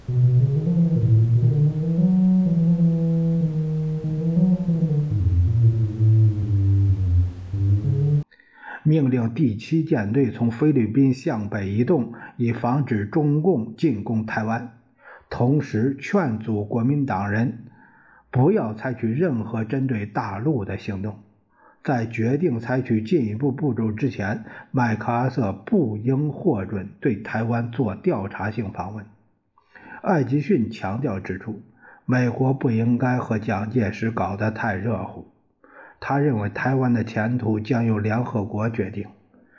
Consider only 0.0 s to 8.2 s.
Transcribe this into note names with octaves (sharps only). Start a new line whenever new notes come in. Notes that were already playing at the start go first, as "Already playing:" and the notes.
B2
B2
C#3
D#3
F3
E3
D#3
A#2
A2
A#2
B2
D#3
D3
D#3
E3
F#3
E3
E3
F3
E3
D#3
D#3
E3
F#3
F3
E3
D#3
D3
G#2
F2
F2
A#2
A2
A2
G#2
A2
G#2
G2
F#2
F2
G2
G#2
C#3
D3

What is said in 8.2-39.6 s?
命令第七舰队从菲律宾向北移动，以防止中共进攻台湾。同时，劝阻国民党人不要采取任何针对大陆的行动。在决定采取进一步步骤之前，麦克阿瑟不应获准对台湾做调查性访问。艾吉逊强调指出，美国不应该和蒋介石搞得太热乎。他认为台湾的前途将由联合国决定。